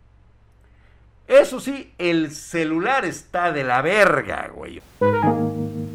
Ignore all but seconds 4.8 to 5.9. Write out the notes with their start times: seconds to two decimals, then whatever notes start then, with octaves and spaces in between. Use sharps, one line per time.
5.01 G#2 B4
5.13 A#4
5.23 D#3 A#3 G#4